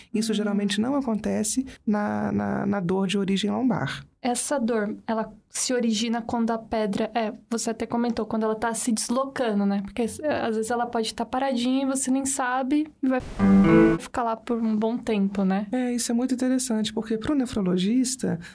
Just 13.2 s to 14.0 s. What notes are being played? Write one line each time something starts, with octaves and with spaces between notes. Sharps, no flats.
G2
E3 A3